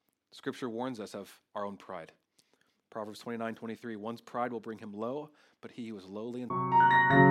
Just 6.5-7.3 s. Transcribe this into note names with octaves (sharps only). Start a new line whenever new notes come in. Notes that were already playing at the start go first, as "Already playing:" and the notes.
Already playing: C3 F#3 C#6
A#5
F#6
A#6
C#3 F#3 A#6